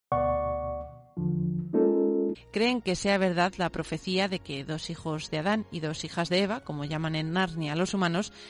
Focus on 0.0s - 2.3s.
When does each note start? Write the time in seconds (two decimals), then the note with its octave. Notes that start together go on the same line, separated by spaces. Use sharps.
0.12 D2 B2 D5 F#5 C#6
1.17 E2 D3 F3
1.73 G#3 A#3 C#4 D#4 F4 A4